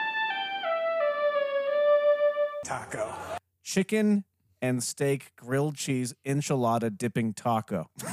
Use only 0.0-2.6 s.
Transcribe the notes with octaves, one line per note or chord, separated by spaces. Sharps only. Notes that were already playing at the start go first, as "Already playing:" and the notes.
Already playing: A5
G5
E5
D5
C#5
D5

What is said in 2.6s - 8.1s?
taco. Chicken and steak grilled cheese enchilada dipping taco.